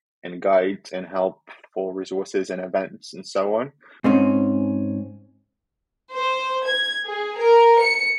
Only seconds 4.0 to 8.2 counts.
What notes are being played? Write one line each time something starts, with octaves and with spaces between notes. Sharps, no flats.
G#2 C4 C#4
C5
G#6
G#4
A#4
C#7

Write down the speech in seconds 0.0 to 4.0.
and guide and help for resources and events and so on.